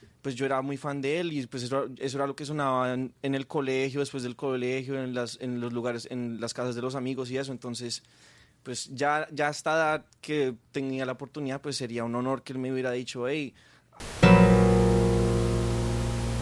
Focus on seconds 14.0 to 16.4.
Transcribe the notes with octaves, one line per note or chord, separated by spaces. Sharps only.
A#1 F#3 A#4 B4 E7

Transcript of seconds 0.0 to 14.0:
pues yo era muy fan de él y pues eso, eso era lo que sonaba en, en el colegio, después del colegio, en, las, en los lugares, en las casas de los amigos y eso, entonces pues ya, ya a edad que tenía la oportunidad, pues sería un honor que él me hubiera dicho, hey,